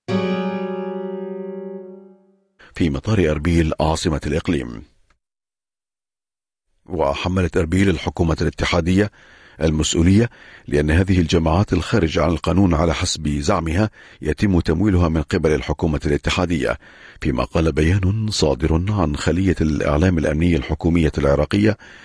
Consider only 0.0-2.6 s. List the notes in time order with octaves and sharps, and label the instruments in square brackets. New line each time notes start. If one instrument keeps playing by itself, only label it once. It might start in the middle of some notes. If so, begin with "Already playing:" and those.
[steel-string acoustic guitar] F#3 G3 G#4